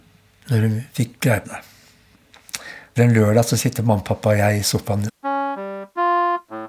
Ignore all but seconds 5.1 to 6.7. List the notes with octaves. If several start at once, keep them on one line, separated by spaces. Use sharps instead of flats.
C#4
G3
F4
A2